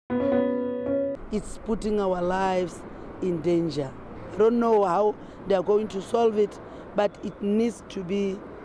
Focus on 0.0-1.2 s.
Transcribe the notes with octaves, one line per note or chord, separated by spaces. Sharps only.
B3
C#4
B3
C#4